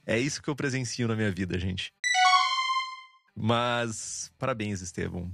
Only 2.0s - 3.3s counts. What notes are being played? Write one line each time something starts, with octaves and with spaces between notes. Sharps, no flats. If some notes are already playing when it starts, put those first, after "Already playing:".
B6
F#5
C#6
C6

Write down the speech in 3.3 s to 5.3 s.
Mas parabéns, Estevão.